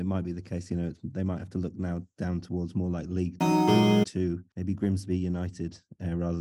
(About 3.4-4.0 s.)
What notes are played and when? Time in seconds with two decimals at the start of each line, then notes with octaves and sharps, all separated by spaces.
3.41 F#3 D#4
3.67 A#2 G#3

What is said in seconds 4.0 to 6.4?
Two, maybe Grimsby United uh, rather